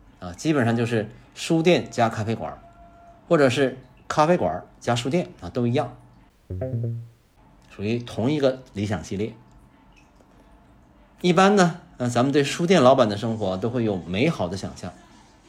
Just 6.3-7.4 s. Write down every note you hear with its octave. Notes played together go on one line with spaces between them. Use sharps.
F#2
C3
A#2
A#2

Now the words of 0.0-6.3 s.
啊，基本上就是书店加咖啡馆，或者是咖啡馆加书店啊，都一样，